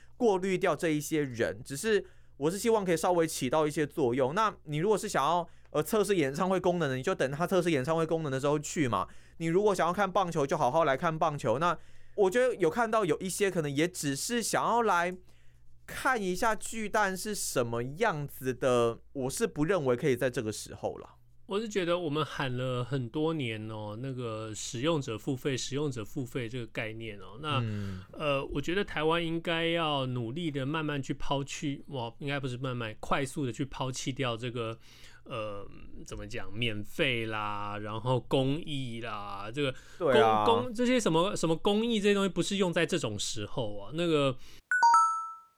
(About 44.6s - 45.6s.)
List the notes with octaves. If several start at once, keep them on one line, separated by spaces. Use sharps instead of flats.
F#6
A#5
E6